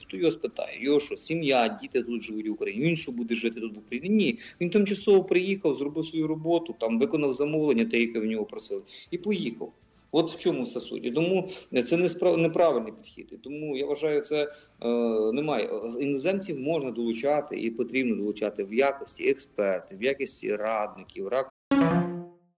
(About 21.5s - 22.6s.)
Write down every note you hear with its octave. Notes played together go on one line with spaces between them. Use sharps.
C#4
E3
F3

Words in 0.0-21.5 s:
Хто його спитає? Його що сім'я, діти тут живуть в Україні. Він що буде жити тут в Україні? Ні, він тимчасово приїхав, зробив свою роботу, там виконав замовлення, те, яке в нього просили, і поїхав. От в чому все суть. Тому це не справ... неправильний підхід. тому я вважаю, це е, немає. Іноземців можна долучати і потрібно долучати в якості експертів, в якості радників,